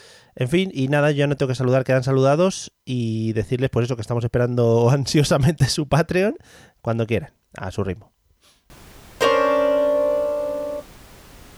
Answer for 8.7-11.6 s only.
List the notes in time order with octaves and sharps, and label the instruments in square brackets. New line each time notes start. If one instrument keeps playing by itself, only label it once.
[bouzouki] C#4 D4 A#4 C5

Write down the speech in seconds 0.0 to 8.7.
En fin, y nada, yo ya no tengo que saludar, quedan saludados y decirles pues eso, que estamos esperando ansiosamente su Patreon cuando quieran, a su ritmo.